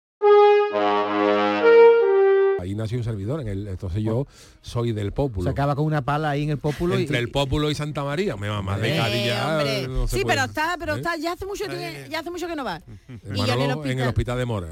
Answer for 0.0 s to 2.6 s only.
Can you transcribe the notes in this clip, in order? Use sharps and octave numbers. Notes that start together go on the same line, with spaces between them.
G#4
G#2
G#2
A#4
G4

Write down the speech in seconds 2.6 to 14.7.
Ahí nació un servidor. En el, entonces yo soy del Pópulo. Se acaba con una pala ahí en el pópulo y... Entre el Pópulo y Santa María, me va más de Eh, hombre. no sí, puede. pero está, pero ¿Eh? está, ya hace mucho que ya hace mucho que no va. En Y yo en el Manolo, en el hospital de Mora.